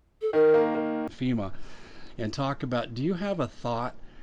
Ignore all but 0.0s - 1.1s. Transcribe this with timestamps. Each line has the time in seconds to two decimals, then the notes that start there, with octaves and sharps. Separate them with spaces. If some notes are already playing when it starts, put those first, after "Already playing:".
0.22 A4
0.33 D#3 A#4
0.54 A#3
0.75 A#3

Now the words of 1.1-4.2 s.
FEMA and talk about do you have a thought